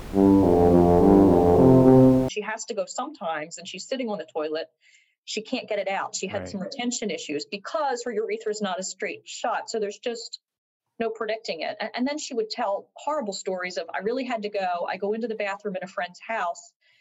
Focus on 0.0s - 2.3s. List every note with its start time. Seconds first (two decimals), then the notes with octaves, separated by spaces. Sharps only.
0.15 G2
0.43 F2
0.71 F2
1.00 G2
1.28 F2
1.56 C3
1.85 C3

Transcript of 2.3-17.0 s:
she has to go sometimes and she's sitting on the toilet, she can't get it out. She had right. some retention issues because her urethra is not a straight shot. So there's just no predicting it. And, then she would tell horrible stories of, I really had to go. I go into the bathroom in a friend's house